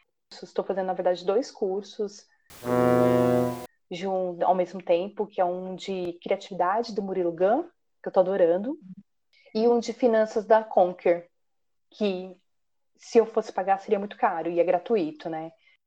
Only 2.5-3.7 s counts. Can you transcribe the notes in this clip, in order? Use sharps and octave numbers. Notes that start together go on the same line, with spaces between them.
F2 B2